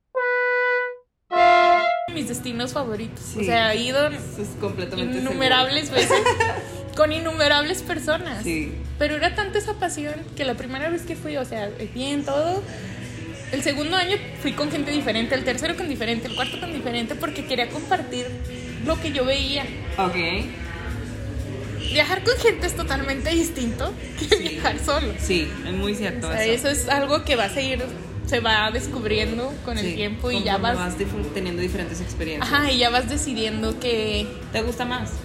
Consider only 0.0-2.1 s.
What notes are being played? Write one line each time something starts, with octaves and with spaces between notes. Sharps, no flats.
B4
F4 E5 F5